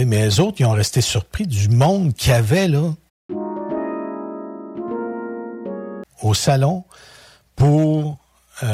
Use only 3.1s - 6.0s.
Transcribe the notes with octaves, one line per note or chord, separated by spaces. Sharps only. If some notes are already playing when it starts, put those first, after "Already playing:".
G#3 D#4 F4 F#4
D5
A#3 C#4 E4 G#4 D#5
A3 F4
A#3 C4 A#4
G3 G#4 C#5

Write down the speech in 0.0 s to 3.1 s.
Mais les autres, ils ont resté surpris du monde qu'il y avait là,